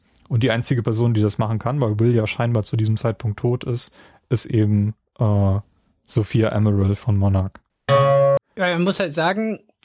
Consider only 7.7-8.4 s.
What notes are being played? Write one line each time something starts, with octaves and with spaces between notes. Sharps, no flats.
C#3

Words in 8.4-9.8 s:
Ja, man muss halt sagen,